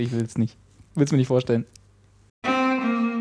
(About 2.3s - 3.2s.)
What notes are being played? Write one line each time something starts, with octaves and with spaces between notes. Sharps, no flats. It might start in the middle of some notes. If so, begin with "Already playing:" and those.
C4
A#3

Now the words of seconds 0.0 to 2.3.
ich will es nicht. Will es mir nicht vorstellen.